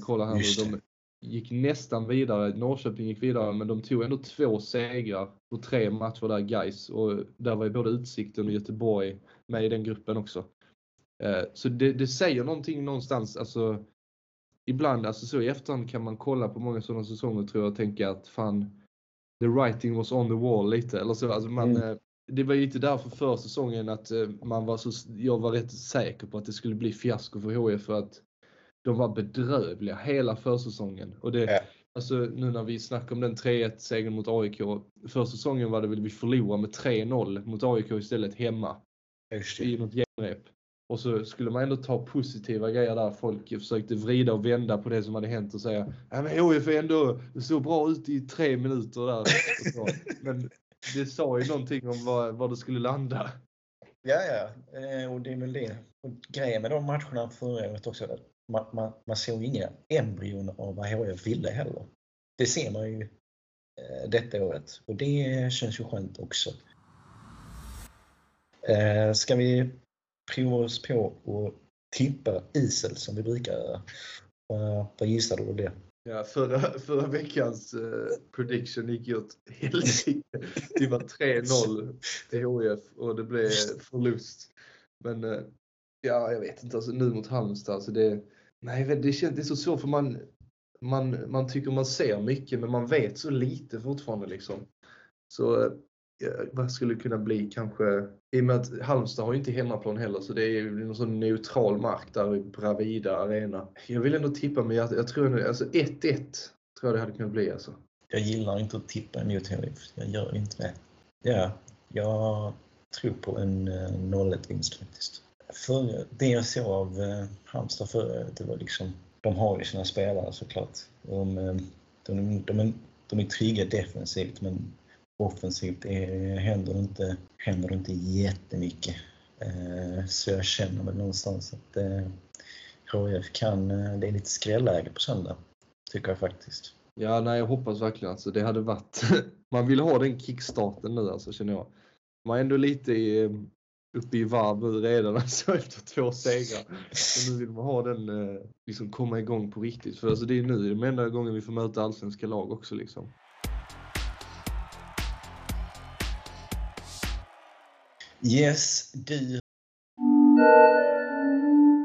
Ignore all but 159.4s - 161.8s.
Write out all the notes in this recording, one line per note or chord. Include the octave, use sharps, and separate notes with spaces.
B3 D4
A#4 B4 D#5 A5 F#6
D5
C#4
D4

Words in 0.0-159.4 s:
kollar här nu, de gick nästan vidare. Norrköping gick vidare men de tog ändå två segrar på tre matcher där Geis och där var ju både Utsikten och Göteborg med i den gruppen också. Eh, så det, det säger någonting någonstans, alltså ibland, alltså så i efterhand kan man kolla på många sådana säsonger tror jag och tänka att fan, the writing was on the wall lite eller så. Alltså man, mm. Eh, det var ju inte därför för säsongen att eh, man var så, jag var rätt säker på att det skulle bli fiasko för HIF för att de var bedrövliga hela försäsongen. Och det, ja. Alltså nu när vi snackar om den 3-1 segern mot AIK. För säsongen var det väl vi förlorade med 3-0 mot AIK istället hemma. I något genrep. Och så skulle man ändå ta positiva grejer där. Folk försökte vrida och vända på det som hade hänt och säga ja men HIF ändå, såg bra ut i tre minuter där. men det sa ju någonting om var, var det skulle landa. Ja, ja, eh, och det är väl det. Och grejen med de matcherna förra året också, man, man, man såg inga embryon av vad HIF ville heller. Det ser man ju eh, detta året och det känns ju skönt också. Eh, ska vi prova oss på att tippa isel som vi brukar göra? Vad gissar du det? Ja, förra, förra veckans eh, prediction gick ju åt helsike. Det var 3-0 till HIF och det blev förlust. Men eh, ja, jag vet inte. Alltså, nu mot Halmstad, alltså det, nej, det känns det är så svårt för man, man, man tycker man ser mycket men man vet så lite fortfarande liksom. Så eh, vad skulle det kunna bli kanske, i och med att Halmstad har ju inte hemmaplan heller så det är ju någon sån neutral mark där i Bravida Arena. Jag vill ändå tippa men jag, jag tror alltså 1-1 tror jag det hade kunnat bli alltså. Jag gillar inte att tippa emot HIF. Jag gör inte det. Ja, jag tror på en eh, 0-1-vinst faktiskt. För det jag såg av eh, Halmstad förra det var liksom, de har ju sina spelare såklart. De, de, de, de, de är trygga defensivt men offensivt är, händer, inte, händer inte jättemycket. Eh, så jag känner väl någonstans att eh, HIF kan, det är lite skrälläge på söndag. Tycker jag faktiskt. Ja, nej jag hoppas verkligen alltså. Det hade varit, man vill ha den kickstarten nu alltså känner jag. Man är ändå lite i, uppe i varv nu redan alltså efter två segrar. Så nu vill man ha den, eh, liksom komma igång på riktigt. För alltså det är nu den enda gången vi får möta allsvenska lag också liksom. Yes, du